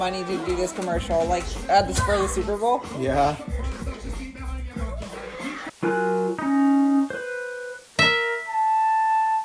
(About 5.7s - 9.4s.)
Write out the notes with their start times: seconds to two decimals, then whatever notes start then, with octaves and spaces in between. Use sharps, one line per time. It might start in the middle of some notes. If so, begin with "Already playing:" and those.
5.83 F#3 F4 A#4 G#5 F#6
6.39 C#4 D#4
7.10 B4 C5
7.99 A#4 E5
8.48 A5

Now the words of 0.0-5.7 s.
money to do this commercial, like at the for the Super Bowl. Yeah.